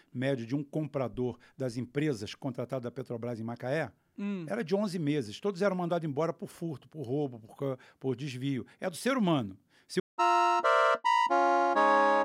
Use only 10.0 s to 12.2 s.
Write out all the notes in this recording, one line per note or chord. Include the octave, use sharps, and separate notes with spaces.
F4 A#5 E6
A#4 C5 D5 E5
A#5 B5
C#4 F4
G#3 C#4 D#4 C#5